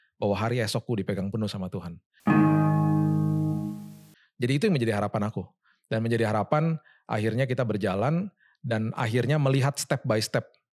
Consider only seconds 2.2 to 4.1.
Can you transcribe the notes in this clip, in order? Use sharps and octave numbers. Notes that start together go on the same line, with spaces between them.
G#2 D#3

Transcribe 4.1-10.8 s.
Jadi itu yang menjadi harapan aku. Dan menjadi harapan akhirnya kita berjalan dan akhirnya melihat step by step